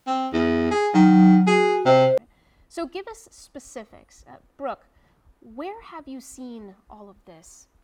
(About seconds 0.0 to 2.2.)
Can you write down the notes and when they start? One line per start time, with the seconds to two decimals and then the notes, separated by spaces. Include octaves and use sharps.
0.07 C4
0.33 E2
0.71 G#4
0.94 D#3 F#3
1.47 F#4 G#4
1.86 C3 C5 D#5